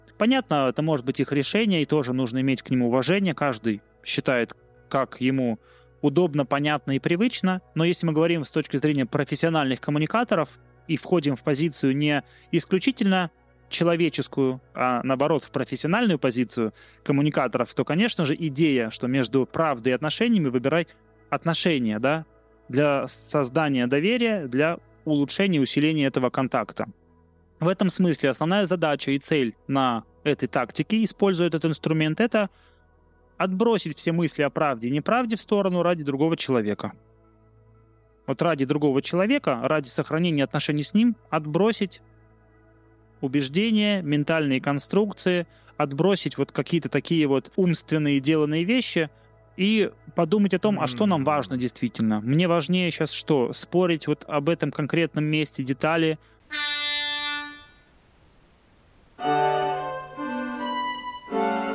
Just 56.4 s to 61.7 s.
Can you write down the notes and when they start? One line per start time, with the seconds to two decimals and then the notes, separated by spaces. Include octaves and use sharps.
56.52 D4
59.20 D3 G4 D5 D#5 F#5 A5
59.72 C5
60.16 B3 D4 C5
60.62 B5
61.29 G3 A3 C#4 A4 F5 F#5